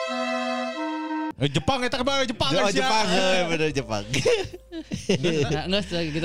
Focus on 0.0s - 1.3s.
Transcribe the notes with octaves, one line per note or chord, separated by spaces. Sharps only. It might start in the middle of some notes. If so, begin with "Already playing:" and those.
Already playing: C5 E5
B3
D#4
D#4